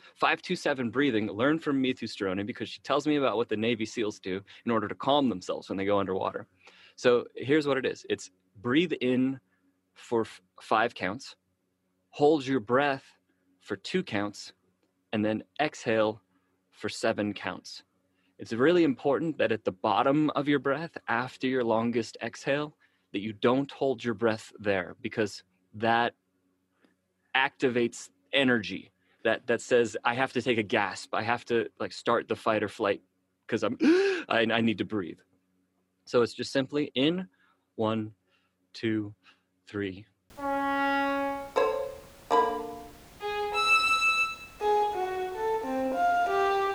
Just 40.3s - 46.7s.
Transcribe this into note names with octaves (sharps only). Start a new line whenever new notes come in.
C#4
A4 C5 C#5
D3 A#3 B5
G#4
E6
G#4
F#4
A4
C4
F5
G4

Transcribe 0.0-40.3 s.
five two seven breathing. Learn from Mithu Storoni because she tells me about what the Navy SEAls do in order to calm themselves when they go underwater. So here's what it is: it's breathe in for f- five counts, hold your breath for two counts, and then exhale for seven counts. It's really important that at the bottom of your breath, after your longest exhale, that you don't hold your breath there because that activates energy that that says I have to take a gasp. I have to like start the fight or flight because I'm I, I need to breathe. So it's just simply in one, two, three,